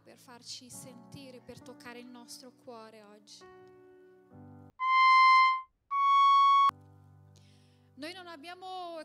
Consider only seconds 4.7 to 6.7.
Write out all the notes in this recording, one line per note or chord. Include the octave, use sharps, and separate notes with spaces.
C6
C#6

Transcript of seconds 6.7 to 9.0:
Noi non abbiamo,